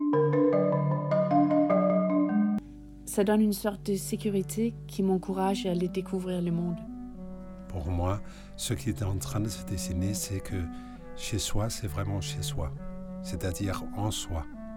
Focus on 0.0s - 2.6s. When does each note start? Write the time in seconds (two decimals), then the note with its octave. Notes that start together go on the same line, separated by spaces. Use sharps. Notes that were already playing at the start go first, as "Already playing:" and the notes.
Already playing: D4
0.13 D3 A#4
0.33 D4 B4
0.53 F#3 D5
0.72 D3
0.91 D3
1.11 F#3 D#5
1.31 D4 F5
1.50 D4 D#5
1.70 F#3 D5
1.90 F#3
2.10 D4
2.29 G#3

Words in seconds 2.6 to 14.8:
Ça donne une sorte de sécurité qui m'encourage à aller découvrir le monde. Pour moi, ce qui est en train de se dessiner, c'est que chez soi, c'est vraiment chez soi, c'est-à-dire en soi,